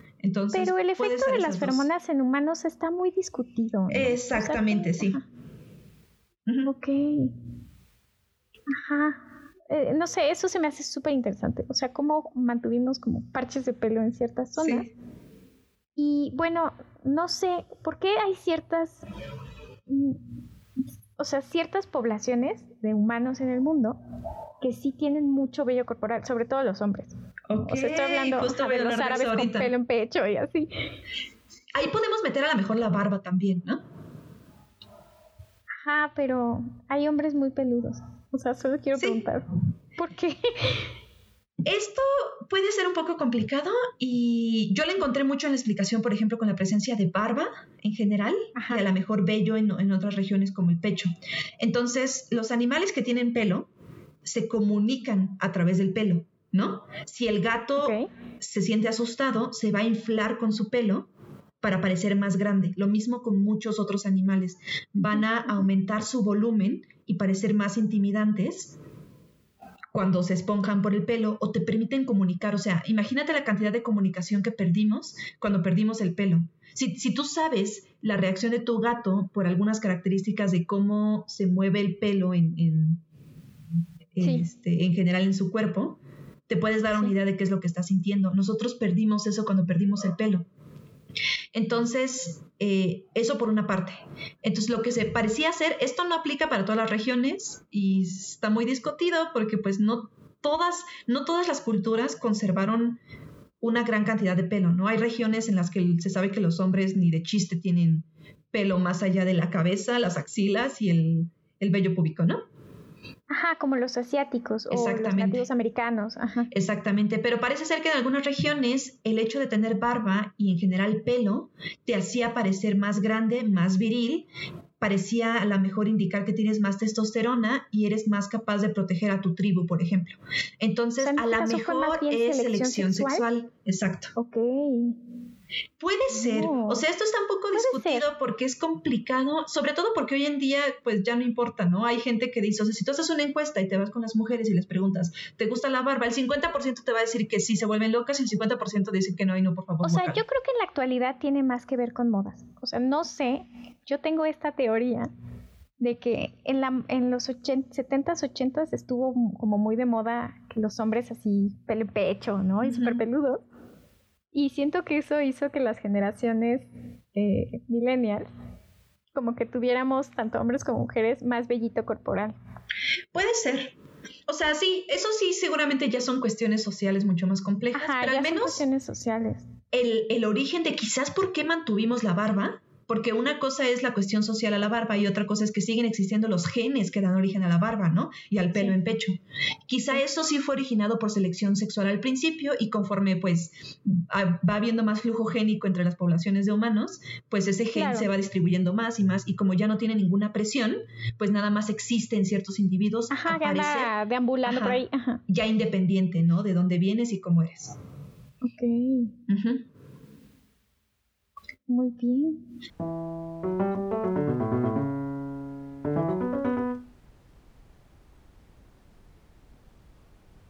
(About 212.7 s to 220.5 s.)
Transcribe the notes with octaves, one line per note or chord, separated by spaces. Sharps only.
E3
F#3
G3
G3
A3
F#3
D3
B2
A2
B2
A2
C#3
D3
E3
F#3
B3
C#4
B3
B3